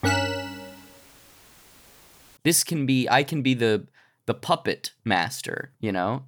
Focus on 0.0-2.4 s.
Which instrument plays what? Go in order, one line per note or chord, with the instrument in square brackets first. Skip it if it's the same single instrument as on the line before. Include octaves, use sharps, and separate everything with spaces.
[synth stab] G2 C#4 A#4 F#6 B6 E7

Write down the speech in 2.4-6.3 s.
This can be. I can be the." The puppet master, you know?